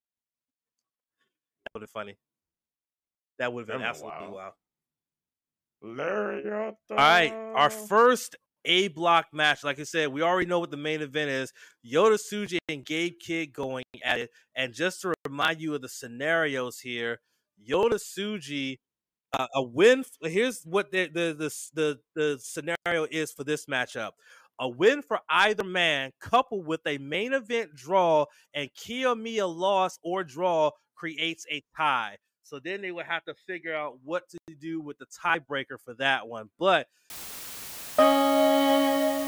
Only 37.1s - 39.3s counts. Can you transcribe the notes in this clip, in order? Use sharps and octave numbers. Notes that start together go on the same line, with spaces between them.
C#4 D#5